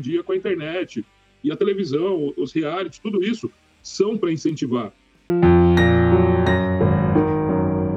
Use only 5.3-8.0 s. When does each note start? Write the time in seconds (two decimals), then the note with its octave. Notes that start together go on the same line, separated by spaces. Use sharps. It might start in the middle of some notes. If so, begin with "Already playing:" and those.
Already playing: F3
5.43 F2
5.77 A#2 A#6
6.12 F#3
6.46 F#2 A#6
6.81 G#1
7.15 D#3
7.49 F#2